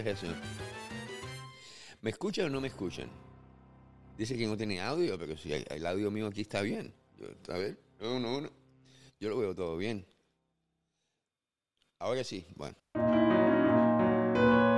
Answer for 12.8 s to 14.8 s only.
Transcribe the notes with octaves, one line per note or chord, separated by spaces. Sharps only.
A#2 D#4
E4
F#3 D#4
C#4
A#2 D#4
F#3
A#2 B4
C#5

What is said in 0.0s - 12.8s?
es eso? ¿Me escuchan o no me escuchan? Dice que no tiene audio, pero si el audio mío aquí está bien. Yo, a ver, uno, uno. Yo lo veo todo bien. Ahora sí, bueno,